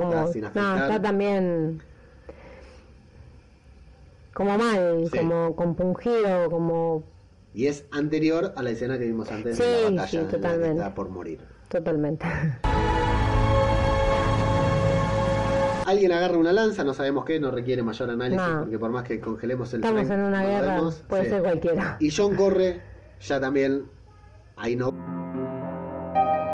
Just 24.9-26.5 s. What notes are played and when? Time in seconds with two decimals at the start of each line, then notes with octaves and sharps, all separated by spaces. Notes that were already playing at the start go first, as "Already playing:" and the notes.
Already playing: F2 C3
25.07 F2
25.34 C3
25.61 F1
25.88 F1
26.15 C3 D#5 G5
26.33 D#5